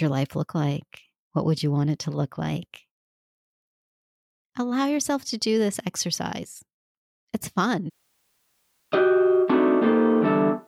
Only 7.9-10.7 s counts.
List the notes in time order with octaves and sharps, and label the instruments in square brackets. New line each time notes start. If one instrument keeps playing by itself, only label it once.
[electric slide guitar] F#4 G4 D#5
A3 C4 D4 D#4 F#4
A#3 D#4 F4 G4 A4 C5
E2 D3 G3 A4 E5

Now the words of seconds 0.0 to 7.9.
your life look like? What would you want it to look like? Allow yourself to do this exercise. It's fun